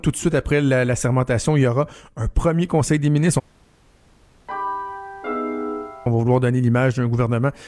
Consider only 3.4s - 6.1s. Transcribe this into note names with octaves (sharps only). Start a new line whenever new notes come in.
G4 G5 B5
B3 D#4 G#4 E5 F5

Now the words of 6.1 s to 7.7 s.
On va vouloir donner l'image d'un gouvernement